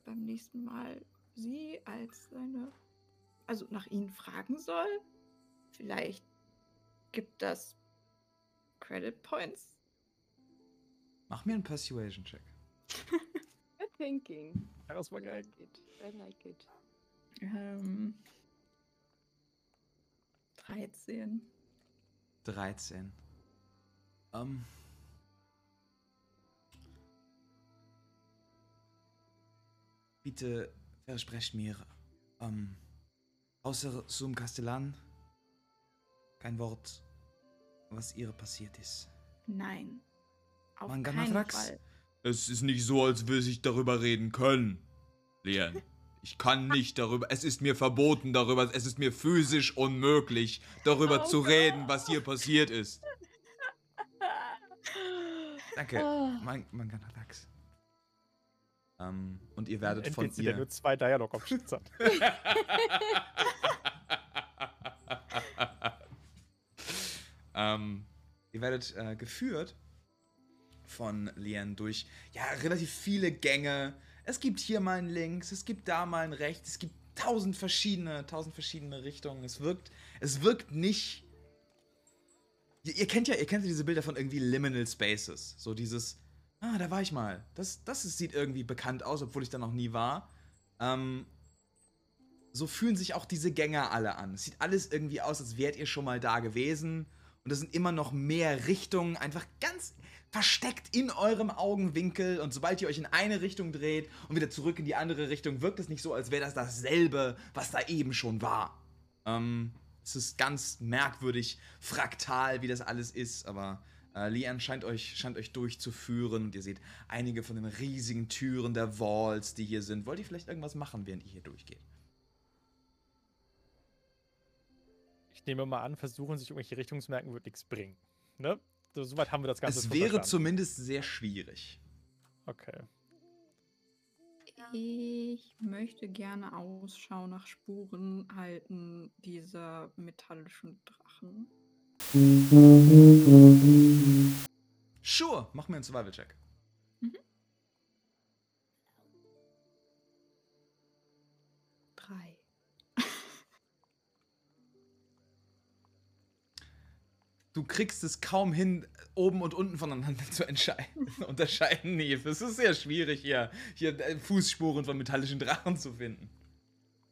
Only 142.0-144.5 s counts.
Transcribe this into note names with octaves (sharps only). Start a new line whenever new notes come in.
C#3
D3
D#3
C#3
D3
C#3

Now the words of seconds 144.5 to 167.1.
Sure, mach mir einen Survival-Check. Drei. Du kriegst es kaum hin, oben und unten voneinander zu unterscheiden, Neve. Es ist sehr schwierig, hier, hier äh, Fußspuren von metallischen Drachen zu finden.